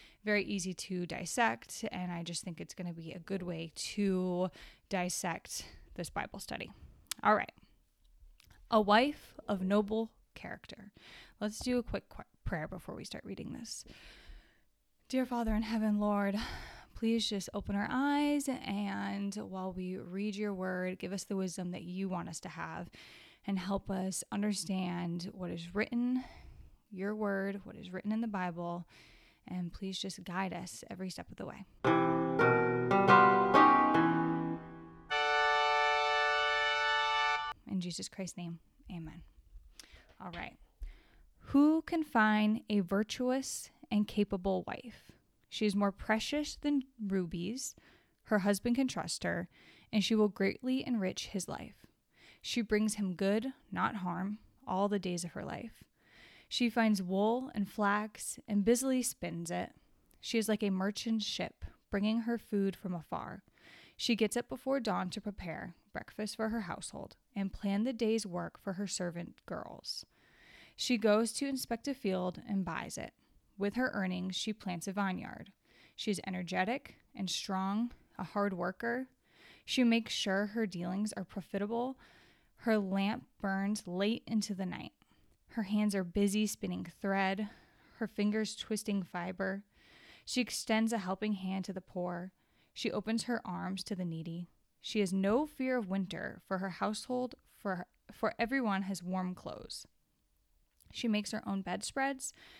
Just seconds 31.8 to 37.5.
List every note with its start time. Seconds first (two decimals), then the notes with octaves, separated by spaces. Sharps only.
31.84 C3 E3
32.39 B2 A#4
32.91 G3
33.08 G3 B3 F4 G4
33.54 C#4 D#4 G4
33.94 E3
35.11 A4 D5 F#5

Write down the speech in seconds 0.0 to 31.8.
very easy to dissect, and I just think it's going to be a good way to dissect this Bible study. All right. A wife of noble character. Let's do a quick prayer before we start reading this. Dear Father in heaven, Lord, please just open our eyes and while we read your word, give us the wisdom that you want us to have and help us understand what is written, your word, what is written in the Bible, and please just guide us every step of the way.